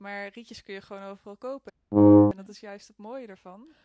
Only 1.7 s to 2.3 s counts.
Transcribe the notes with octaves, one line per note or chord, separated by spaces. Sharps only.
G#2